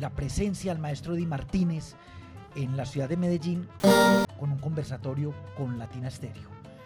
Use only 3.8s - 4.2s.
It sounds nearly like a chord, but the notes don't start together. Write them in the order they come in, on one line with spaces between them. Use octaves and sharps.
G3 A#3 A#4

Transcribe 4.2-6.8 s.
con un conversatorio con Latina Stereo.